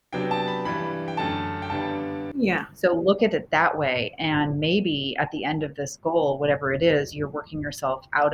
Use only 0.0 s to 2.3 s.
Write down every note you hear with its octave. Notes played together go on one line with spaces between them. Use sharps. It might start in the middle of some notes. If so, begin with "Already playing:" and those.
C3 F#3 B3 D4 G5
A5
B5
G2 E3 G3 B5
G5
F#2 D3 A3 A5
G5
G2 D3 G3 B3 D4 A5